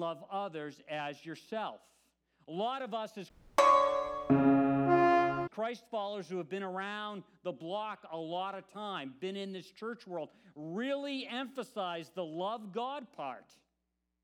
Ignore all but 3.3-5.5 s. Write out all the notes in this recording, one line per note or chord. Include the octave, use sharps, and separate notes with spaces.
D3 C#5
C#3
F4